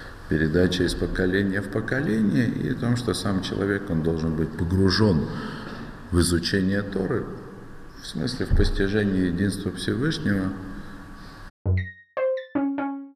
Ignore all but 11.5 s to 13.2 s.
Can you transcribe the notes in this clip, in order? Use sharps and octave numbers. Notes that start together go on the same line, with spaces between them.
F#2
A#6
C5
A6
C#4
C#4